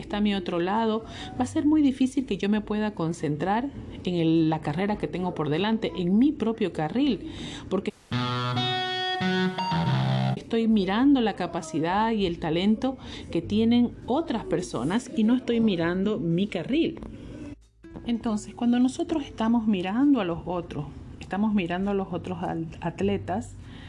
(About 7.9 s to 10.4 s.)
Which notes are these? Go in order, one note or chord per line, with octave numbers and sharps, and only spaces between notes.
B2
F#4
F#3
A#5
E2
C2